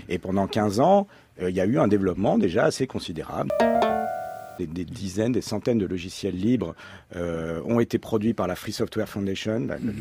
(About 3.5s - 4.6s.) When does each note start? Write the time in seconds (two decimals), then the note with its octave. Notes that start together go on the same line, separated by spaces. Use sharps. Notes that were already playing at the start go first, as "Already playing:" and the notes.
Already playing: D5 D#5
3.60 A#3 E5
3.75 F5
3.82 A3
3.89 F#5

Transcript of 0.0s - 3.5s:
et pendant 15 ans, il y a eu un développement déjà assez considérable.